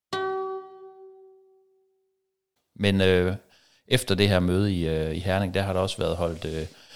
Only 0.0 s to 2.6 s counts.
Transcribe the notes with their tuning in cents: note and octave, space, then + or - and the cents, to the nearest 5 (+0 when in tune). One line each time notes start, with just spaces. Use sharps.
G4 -45